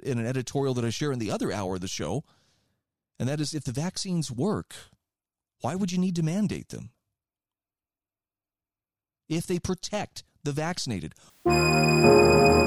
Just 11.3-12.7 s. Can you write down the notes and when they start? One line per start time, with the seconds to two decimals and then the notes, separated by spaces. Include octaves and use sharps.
11.45 D#2 F4 D#7
12.03 E1 G#4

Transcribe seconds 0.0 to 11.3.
in an editorial that I share in the other hour of the show, and that is if the vaccines work, why would you need to mandate them? If they protect the vaccinated.